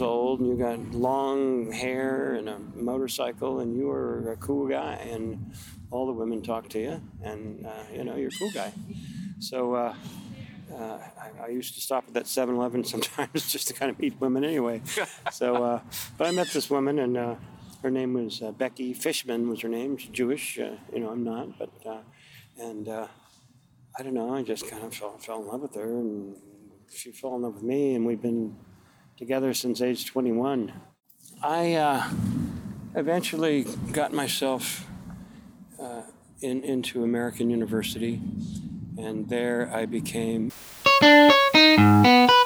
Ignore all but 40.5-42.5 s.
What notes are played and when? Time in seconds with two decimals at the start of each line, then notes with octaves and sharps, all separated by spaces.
40.86 C#5
41.02 D4
41.30 C#5
41.55 D#4
41.78 G#2
42.04 B3
42.29 B4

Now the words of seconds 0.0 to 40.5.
old and you got long hair and a motorcycle and you were a cool guy, and all the women talk to you, and uh, you know you're a cool guy. So uh, uh, I, I, used to stop at that 7-Eleven sometimes just to kind of meet women anyway. so, uh, but I met this woman, and uh, her name was uh, Becky Fishman. Was her name? She's Jewish. you know, I'm not, but and I don't know. I just kind of fell, fell in love with her, and she fell in love with me, and we've been together since age 21. I uh, eventually got myself uh, in, into American University, and there I became